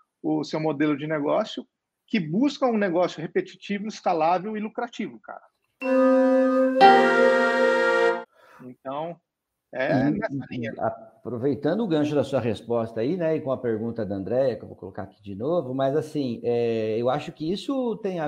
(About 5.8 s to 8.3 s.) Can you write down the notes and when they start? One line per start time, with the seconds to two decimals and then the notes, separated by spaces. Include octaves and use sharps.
5.82 B3 C4 C5 B5
6.81 F3 A#3 B3 G4 A4 A#4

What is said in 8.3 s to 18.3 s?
Então, é e. Aproveitando o gancho da sua resposta aí, né, e com a pergunta da Andréia, que eu vou colocar aqui de novo, mas assim, é, eu acho que isso tem a